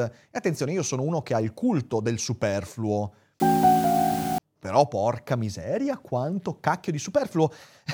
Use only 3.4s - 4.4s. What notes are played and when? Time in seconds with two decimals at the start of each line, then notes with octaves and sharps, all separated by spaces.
3.41 E3 A3 C#4 F#4 G5
3.63 F#5
3.84 F5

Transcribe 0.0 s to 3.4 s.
E attenzione, io sono uno che ha il culto del superfluo.